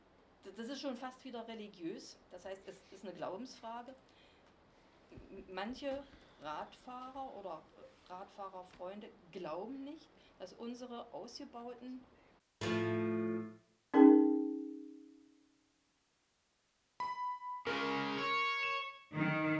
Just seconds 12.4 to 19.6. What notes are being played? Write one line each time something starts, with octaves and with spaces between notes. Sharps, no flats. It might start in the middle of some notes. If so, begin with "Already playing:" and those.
A2 F3
C#4 D#4 G#4 A#4 G5 A5
B5
C#3 G#3 A#4
C#5
E7
D#3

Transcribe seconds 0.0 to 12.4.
das ist schon fast wieder religiös, das heißt, es ist eine Glaubensfrage. Manche Radfahrer oder Radfahrerfreunde glauben nicht, dass unsere ausgebauten